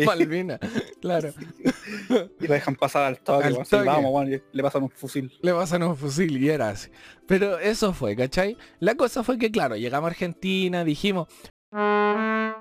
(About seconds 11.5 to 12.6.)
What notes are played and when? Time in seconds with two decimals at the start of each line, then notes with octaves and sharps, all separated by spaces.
11.75 G#3
12.14 A3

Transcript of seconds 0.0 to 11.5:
Malvinas. Claro. Y lo dejan pasar al toque, Al vamos, weón, le pasan un fusil. Le pasan un fusil y era así. Pero eso fue, ¿cachai? La cosa fue que, claro, llegamos a Argentina, dijimos,